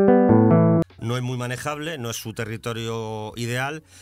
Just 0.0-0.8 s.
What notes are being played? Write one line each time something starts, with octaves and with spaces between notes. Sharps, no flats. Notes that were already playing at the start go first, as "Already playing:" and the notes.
Already playing: G3
B3
A2
E3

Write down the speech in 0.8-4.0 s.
no es muy manejable, no es su territorio ideal.